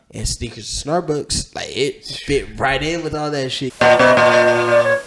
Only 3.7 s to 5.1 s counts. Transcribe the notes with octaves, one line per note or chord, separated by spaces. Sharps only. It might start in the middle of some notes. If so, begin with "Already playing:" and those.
A#2 D#5
B2 D#5
A#2
D5
C#5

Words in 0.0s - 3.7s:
And sneakers and Starbucks, like it fit right in with all that shit.